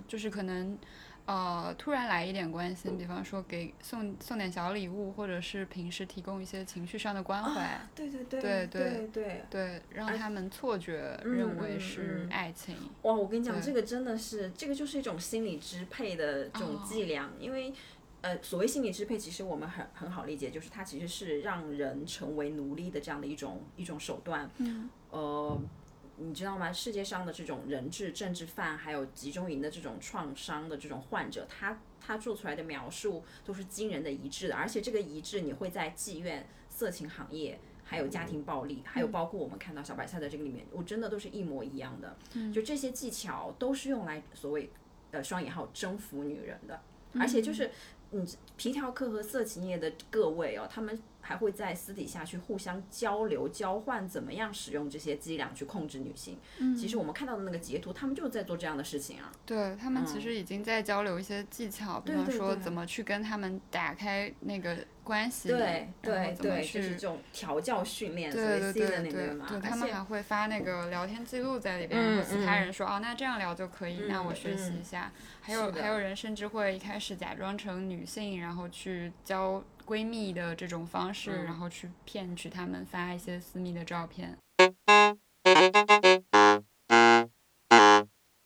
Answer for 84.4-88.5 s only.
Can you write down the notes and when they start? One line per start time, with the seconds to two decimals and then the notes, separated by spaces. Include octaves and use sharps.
84.59 F#3
84.88 G#3
85.46 F#3
85.55 D#3
85.60 F#3
85.74 G#3
85.89 G#3
86.04 F#3
86.34 G#2
86.91 A#2
87.71 A#2
87.79 G#2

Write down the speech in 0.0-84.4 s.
就是可能，呃，突然来一点关心，比方说给送送点小礼物，或者是平时提供一些情绪上的关怀。对对对。对对对对。让他们错觉认为是爱情。哇，我跟你讲，这个真的是，这个就是一种心理支配的这种伎俩，因为。呃，所谓心理支配，其实我们很很好理解，就是它其实是让人成为奴隶的这样的一种一种手段。嗯。呃，你知道吗？世界上的这种人质、政治犯，还有集中营的这种创伤的这种患者，他他做出来的描述都是惊人的一致的，而且这个一致你会在妓院、色情行业，还有家庭暴力，还有包括我们看到小白菜的这个里面，我真的都是一模一样的。嗯。就这些技巧都是用来所谓呃双引号征服女人的，而且就是。你，皮条客和色情业的各位哦，他们还会在私底下去互相交流、交换，怎么样使用这些伎俩去控制女性。嗯，其实我们看到的那个截图，他们就是在做这样的事情啊。对他们其实已经在交流一些技巧，比方说怎么去跟他们打开那个。关系对对对，就是这种调教训练，对对对对对，他们还会发那个聊天记录在里边，然后其他人说哦，那这样聊就可以，那我学习一下。还有还有人甚至会一开始假装成女性，然后去交闺蜜的这种方式，然后去骗取他们发一些私密的照片。